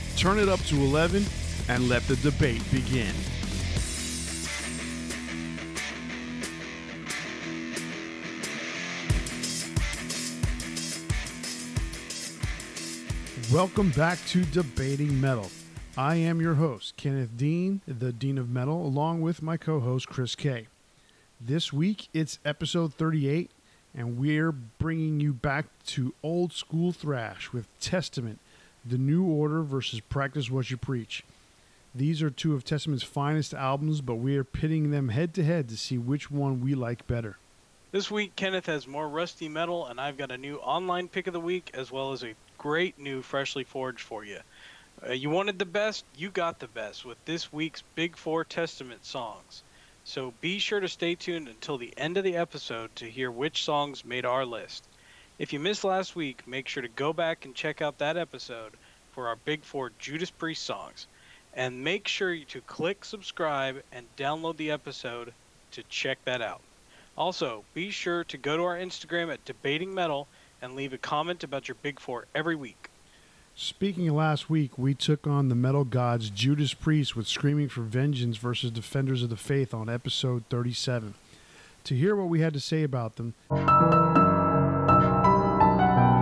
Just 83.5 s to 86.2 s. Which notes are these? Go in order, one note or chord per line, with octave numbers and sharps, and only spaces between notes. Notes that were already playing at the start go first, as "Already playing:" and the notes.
Already playing: F#1
E6
E3
E6
F#2 E6
F#1
B1 E6
G3 B5
B1 A5
F#5
B2 G5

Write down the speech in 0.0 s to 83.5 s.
turn it up to 11, and let the debate begin. Welcome back to Debating Metal. I am your host, Kenneth Dean, the Dean of Metal, along with my co host, Chris Kay. This week, it's episode 38, and we're bringing you back to old school thrash with Testament, The New Order versus Practice What You Preach. These are two of Testament's finest albums, but we are pitting them head to head to see which one we like better. This week, Kenneth has more rusty metal, and I've got a new online pick of the week as well as a great new freshly forged for you. Uh, you wanted the best, you got the best with this week's Big Four Testament songs. So be sure to stay tuned until the end of the episode to hear which songs made our list. If you missed last week, make sure to go back and check out that episode for our Big Four Judas Priest songs. And make sure to click subscribe and download the episode to check that out. Also, be sure to go to our Instagram at Debating Metal and leave a comment about your Big Four every week. Speaking of last week, we took on the metal gods Judas Priest with Screaming for Vengeance versus Defenders of the Faith on episode 37. To hear what we had to say about them,